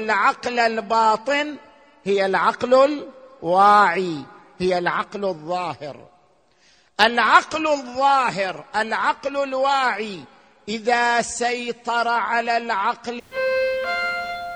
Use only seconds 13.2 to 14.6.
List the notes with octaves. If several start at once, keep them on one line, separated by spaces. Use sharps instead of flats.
C5
F5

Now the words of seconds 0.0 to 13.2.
العقل الباطن هي العقل الواعي هي العقل الظاهر. العقل الظاهر العقل الواعي إذا سيطر على العقل